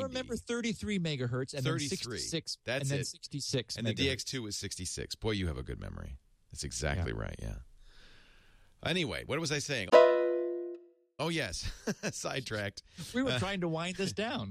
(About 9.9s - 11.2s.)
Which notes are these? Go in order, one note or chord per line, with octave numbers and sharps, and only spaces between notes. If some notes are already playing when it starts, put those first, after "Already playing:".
F4 B4 D#5 E5